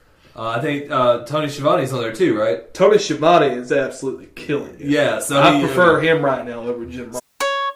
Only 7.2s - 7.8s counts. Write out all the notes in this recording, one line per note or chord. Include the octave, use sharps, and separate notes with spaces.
C#5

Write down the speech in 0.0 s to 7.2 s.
Uh, I think uh, Tony Schiavone's on there too, right? Tony Schiavone is absolutely killing it. Yeah, so I mean, prefer him right now over Jim Ross.